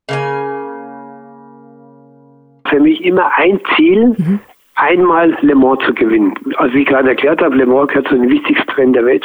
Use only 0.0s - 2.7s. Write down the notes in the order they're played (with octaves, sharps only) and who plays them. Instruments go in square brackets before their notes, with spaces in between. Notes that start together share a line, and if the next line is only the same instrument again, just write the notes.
[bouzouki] C#3 A#3 G#5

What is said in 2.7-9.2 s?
für mich immer ein Ziel, einmal Le Mans zu gewinnen. Also wie ich gerade erklärt habe, Le Mans gehört zu den wichtigsten Rennen der Welt